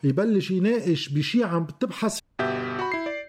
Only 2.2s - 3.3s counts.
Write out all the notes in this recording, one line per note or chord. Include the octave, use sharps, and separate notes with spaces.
G1 B2 G4 E5 G6
F#4 B5
E4 C7
D5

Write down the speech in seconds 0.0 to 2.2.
يبلش يناقش بشيء عم بتبحث